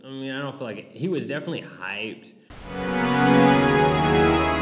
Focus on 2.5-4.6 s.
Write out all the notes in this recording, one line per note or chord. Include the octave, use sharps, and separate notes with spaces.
C#3 F#3 A#3 B3 C#4 B4
G#4 G#5
D#2 D#3 F#3
E4 E5
C#4 G#4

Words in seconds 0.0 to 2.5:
I mean, I don't feel like he was definitely hyped,